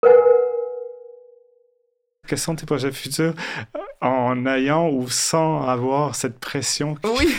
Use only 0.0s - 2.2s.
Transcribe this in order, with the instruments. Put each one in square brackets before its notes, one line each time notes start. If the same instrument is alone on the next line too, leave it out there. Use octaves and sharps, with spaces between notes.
[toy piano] A#4 B4 F#5 G#5